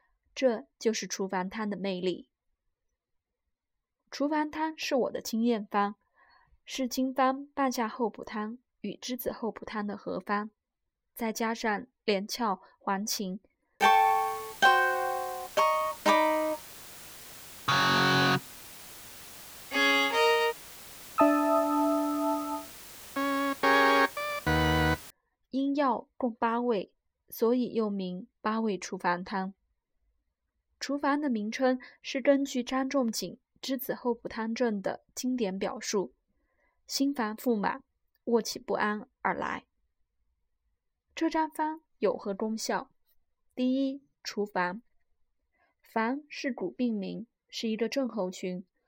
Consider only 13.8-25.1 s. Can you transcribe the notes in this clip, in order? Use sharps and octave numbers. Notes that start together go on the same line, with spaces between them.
A4 G5 A5 C#6
F#4 C5 F#5 G5
D#5 A#5 C#6
D#4 A#5 B5 D6
C#3 F#3
C#4 G#4
A#4 D#5
D4 E5 A5 D#6 E6
C#4
C#4 G4 G#4 A#4 C#5
D5
D#2 B4 F#5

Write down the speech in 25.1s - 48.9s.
因药共八味，所以又名八味厨房汤。厨房的名称是根据张仲景《栀子厚朴汤证》的经典表述，心烦腹满、卧起不安而来。这张方有何功效？第一，除烦。烦是古病名。是一个症候群，